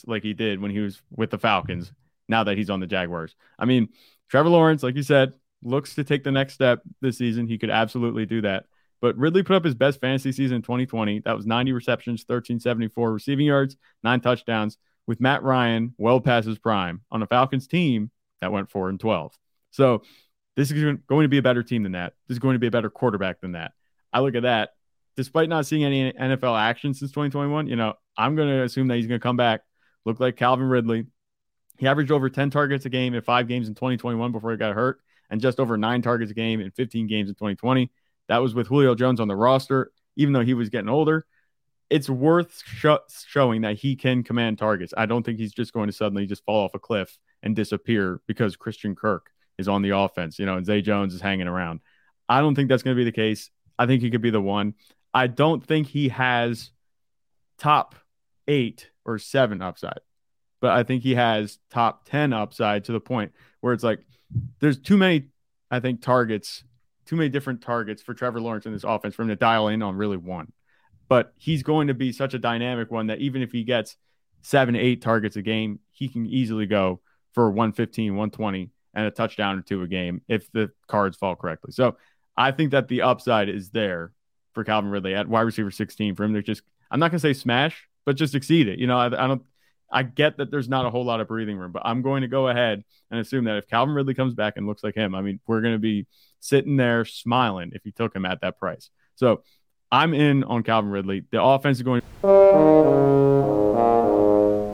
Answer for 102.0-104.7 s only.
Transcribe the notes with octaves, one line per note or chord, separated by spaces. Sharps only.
G3
D#3
C#3
G#2
A#2
G#2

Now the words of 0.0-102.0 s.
like he did when he was with the Falcons. Now that he's on the Jaguars, I mean, Trevor Lawrence, like you said, looks to take the next step this season. He could absolutely do that. But Ridley put up his best fantasy season in 2020. That was 90 receptions, 1374 receiving yards, nine touchdowns, with Matt Ryan well past his prime on a Falcons team that went 4 and 12. So this is going to be a better team than that. This is going to be a better quarterback than that. I look at that. Despite not seeing any NFL action since 2021, you know, I'm going to assume that he's going to come back, look like Calvin Ridley. He averaged over 10 targets a game in five games in 2021 before he got hurt, and just over nine targets a game in 15 games in 2020. That was with Julio Jones on the roster, even though he was getting older. It's worth sh- showing that he can command targets. I don't think he's just going to suddenly just fall off a cliff and disappear because Christian Kirk is on the offense, you know, and Zay Jones is hanging around. I don't think that's going to be the case. I think he could be the one. I don't think he has top eight or seven upside, but I think he has top 10 upside to the point where it's like there's too many, I think, targets too many different targets for Trevor Lawrence in this offense for him to dial in on really one. But he's going to be such a dynamic one that even if he gets seven, eight targets a game, he can easily go for 115, 120, and a touchdown or two a game if the cards fall correctly. So I think that the upside is there for Calvin Ridley at wide receiver 16 for him to just, I'm not going to say smash, but just exceed it. You know, I, I don't, I get that there's not a whole lot of breathing room, but I'm going to go ahead and assume that if Calvin Ridley comes back and looks like him, I mean, we're going to be sitting there smiling if you took him at that price. So I'm in on Calvin Ridley. The offense is going